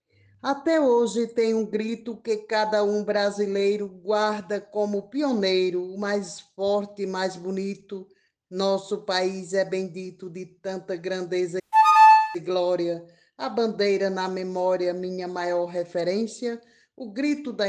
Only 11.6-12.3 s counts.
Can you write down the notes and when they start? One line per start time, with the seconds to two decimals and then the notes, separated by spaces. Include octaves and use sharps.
11.73 A5
11.84 D#6
11.94 A5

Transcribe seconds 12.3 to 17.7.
e glória. A bandeira na memória, minha maior referência, o grito da